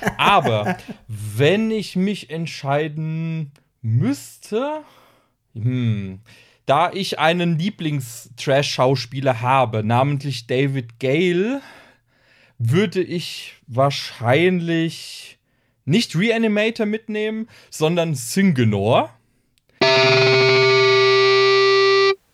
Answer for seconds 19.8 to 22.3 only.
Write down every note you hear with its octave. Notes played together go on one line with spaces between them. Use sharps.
G4 E5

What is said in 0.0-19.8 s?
Aber wenn ich mich entscheiden müsste, hm, da ich einen Lieblings-Trash-Schauspieler habe, namentlich David Gale, würde ich wahrscheinlich nicht Reanimator mitnehmen, sondern Syngenor.